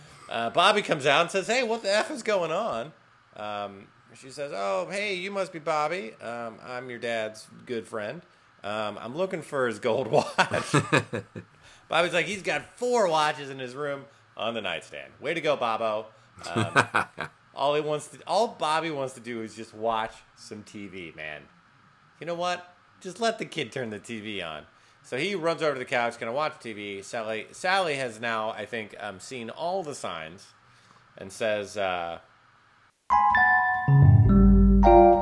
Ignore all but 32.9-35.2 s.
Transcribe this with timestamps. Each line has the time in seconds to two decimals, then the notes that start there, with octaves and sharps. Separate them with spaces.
33.10 G#5 B5 C6
33.35 F#5 A6
33.88 C#3
34.02 F#2 A2
34.25 G#1 G3
34.83 F4 D5 F5 G5 A#5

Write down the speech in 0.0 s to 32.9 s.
Uh, Bobby comes out and says, "Hey, what the f is going on?" Um, she says, "Oh, hey, you must be Bobby. Um, I'm your dad's good friend. Um, I'm looking for his gold watch." Bobby's like, "He's got four watches in his room on the nightstand. Way to go, Bobo." Um, all he wants to, all Bobby wants to do is just watch some TV, man. You know what? Just let the kid turn the TV on. So he runs over to the couch, gonna watch TV. Sally, Sally has now, I think, um, seen all the signs, and says, uh,